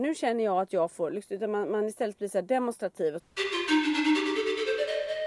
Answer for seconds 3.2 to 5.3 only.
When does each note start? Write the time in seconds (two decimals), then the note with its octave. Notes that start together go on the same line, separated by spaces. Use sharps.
3.37 G4
3.52 F4
3.68 D#4
3.83 D4
3.94 D4
4.04 D#4
4.15 G4
4.25 G4
4.35 A4
4.46 G4
4.57 A4
4.67 C5
4.78 D5
4.87 D#5
5.08 D#5